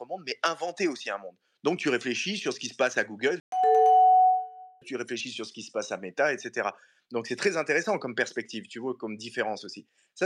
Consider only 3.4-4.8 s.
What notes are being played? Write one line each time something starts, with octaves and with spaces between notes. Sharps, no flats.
F#5
A4
F#5
F#5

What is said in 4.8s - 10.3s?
tu réfléchis sur ce qui se passe à Meta, etc. Donc c'est très intéressant comme perspective, tu vois, comme différence aussi. Ça,